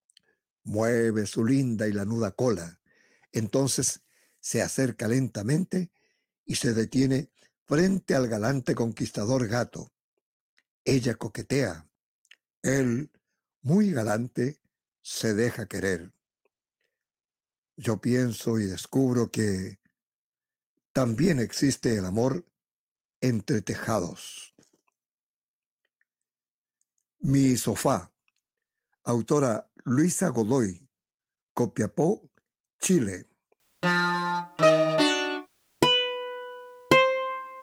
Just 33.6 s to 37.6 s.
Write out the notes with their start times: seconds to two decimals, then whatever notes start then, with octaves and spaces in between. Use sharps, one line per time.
33.83 F3
34.59 D#3 D#5
34.98 D4 F#4
35.82 B4
36.91 C5